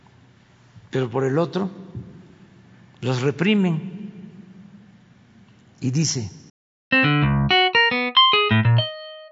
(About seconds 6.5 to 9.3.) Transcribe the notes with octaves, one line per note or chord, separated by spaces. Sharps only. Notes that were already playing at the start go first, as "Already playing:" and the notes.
C4
D3
C#2
F#4
A#4
B3
C6
G#4
A2
A#2
D#5